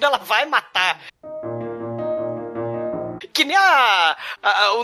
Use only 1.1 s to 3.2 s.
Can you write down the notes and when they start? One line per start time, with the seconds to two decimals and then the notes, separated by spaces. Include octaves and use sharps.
1.23 D#4
1.43 A#2
1.61 A#3
1.80 A#2
1.98 D#4
2.17 A#2
2.37 A#3
2.55 A#2
2.74 D#4
2.93 A#1